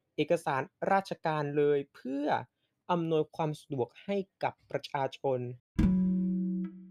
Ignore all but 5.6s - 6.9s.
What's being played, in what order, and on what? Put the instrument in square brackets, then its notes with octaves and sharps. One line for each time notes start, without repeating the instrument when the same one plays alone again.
[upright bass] F#3 E4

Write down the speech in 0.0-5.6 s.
เอกสารราชการเลย เพื่ออำนวยความสะดวกให้กับประชาชน